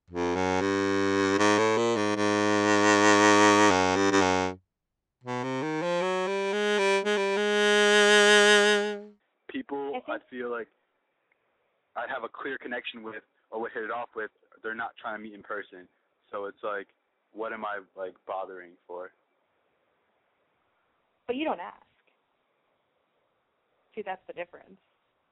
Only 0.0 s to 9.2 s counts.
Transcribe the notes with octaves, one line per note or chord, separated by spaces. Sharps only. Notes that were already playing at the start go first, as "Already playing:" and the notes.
F2
F#2
G2
G#2
A2
A#2
G#2
G#2
F#2
G2
G2
F#2
B2
C3
D#3
F3
F#3
G3
G#3
G3
G#3
G3
G#3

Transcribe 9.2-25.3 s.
people, I I, feel like I have a clear connection with or would hit it off with. They're not trying to meet in person. So it's like, what am I like bothering for? But you don't ask. See, that's the difference.